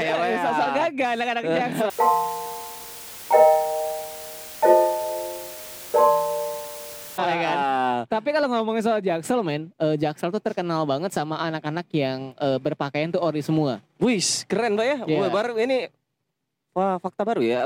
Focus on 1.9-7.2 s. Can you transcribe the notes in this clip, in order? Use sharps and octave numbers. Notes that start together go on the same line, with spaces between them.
A#4 F5 A5 C6
A#4 D#5 G5 A#5
F4 A4 C5 D#5 A5
A#4 D5 A5 C6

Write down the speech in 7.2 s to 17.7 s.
ya kan. Tapi kalau ngomongin soal Jaksel men, eh, Jaksel tuh terkenal banget sama anak-anak yang eh, berpakaian tuh ori semua. Wis, keren Pak ya. Wah, baru ini Wah, fakta baru ya.